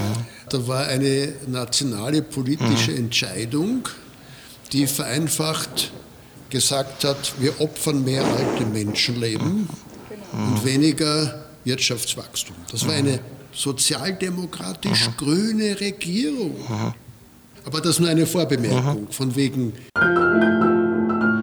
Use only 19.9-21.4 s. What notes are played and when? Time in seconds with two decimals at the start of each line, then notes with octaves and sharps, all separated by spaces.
19.96 F6
20.01 F3 G6
20.16 E6
20.21 F6
20.31 A3 E4
20.41 G6
20.61 F3 E6
20.91 A3 E4
21.09 E6
21.21 A2 F6